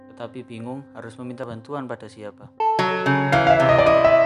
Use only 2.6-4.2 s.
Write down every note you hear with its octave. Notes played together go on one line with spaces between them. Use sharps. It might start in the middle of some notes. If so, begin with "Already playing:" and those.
Already playing: A4
F#3
C#3
E3 F5
F5
E5
C3
D#5
D5
E4 D#5
E5